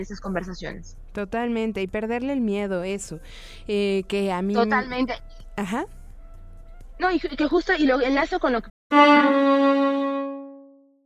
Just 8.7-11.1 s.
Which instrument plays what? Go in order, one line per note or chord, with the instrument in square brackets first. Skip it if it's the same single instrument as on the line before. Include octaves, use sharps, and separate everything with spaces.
[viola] D4
C#4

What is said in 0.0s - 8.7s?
esas conversaciones. Totalmente, y perderle el miedo, eso, eh, que a mí... Totalmente. Ajá. No, y que justo, y lo enlazo con lo que